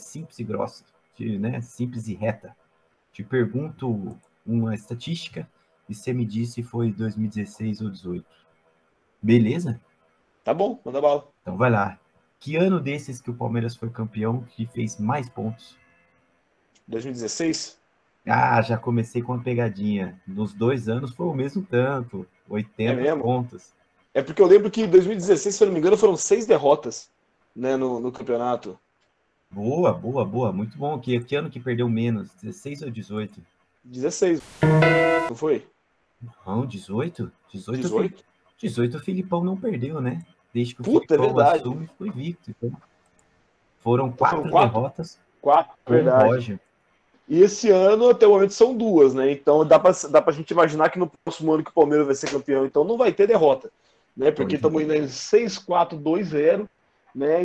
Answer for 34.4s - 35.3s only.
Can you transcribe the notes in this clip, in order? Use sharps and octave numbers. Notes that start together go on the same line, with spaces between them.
D#3
E4 B4 E5 F5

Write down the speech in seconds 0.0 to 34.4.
simples e grossa, né? simples e reta. Te pergunto uma estatística e você me diz se foi 2016 ou 18. Beleza? Tá bom, manda bala. Então vai lá. Que ano desses que o Palmeiras foi campeão que fez mais pontos? 2016? Ah, já comecei com uma pegadinha. Nos dois anos foi o mesmo tanto, 80 é pontos. É porque eu lembro que em 2016, se eu não me engano, foram seis derrotas né, no, no campeonato. Boa, boa, boa. Muito bom. Que, que ano que perdeu menos? 16 ou 18? 16,